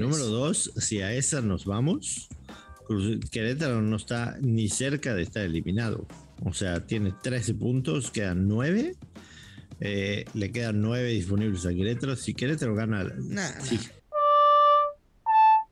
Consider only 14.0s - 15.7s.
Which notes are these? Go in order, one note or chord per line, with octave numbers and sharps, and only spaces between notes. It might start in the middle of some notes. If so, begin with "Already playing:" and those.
D5
A5